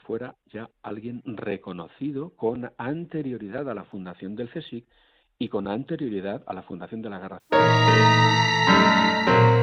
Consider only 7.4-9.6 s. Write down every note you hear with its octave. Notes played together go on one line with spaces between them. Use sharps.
A#2 E3 D#4 A#4 C#5 A#5 B6
A3
A4
F#2 G3 A3 D#4
A#2 F#3 A#3 C4 F#4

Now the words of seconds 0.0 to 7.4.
fuera ya alguien reconocido con anterioridad a la fundación del CSIC y con anterioridad a la fundación de la Guerra